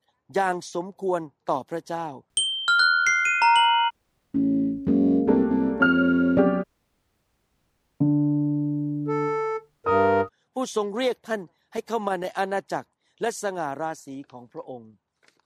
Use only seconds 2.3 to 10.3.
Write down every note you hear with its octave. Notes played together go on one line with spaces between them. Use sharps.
G7
F6
F#6
C7
D#7
A#5
F#7
A1 C#4
F#2 G#3 A#3
C2 A3 A#3 D4 G4
C2
F2 C#5 F6
F#3 B3 C#4 G4 D5
D3
A4
G2 A#4 D#6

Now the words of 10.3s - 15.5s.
ผู้ทรงเรียกท่านให้เข้ามาในอาณาจักรและสง่าราศีของพระองค์